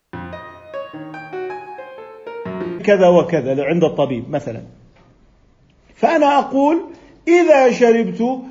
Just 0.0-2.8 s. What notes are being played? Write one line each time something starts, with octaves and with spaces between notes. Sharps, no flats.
F2
D#5
C#5
D#3
G5
F#4
G#5
C5
A4
A#4
F#2
F3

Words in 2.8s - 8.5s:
كذا وكذا عند الطبيب مثلا. فأنا أقول إذا شربت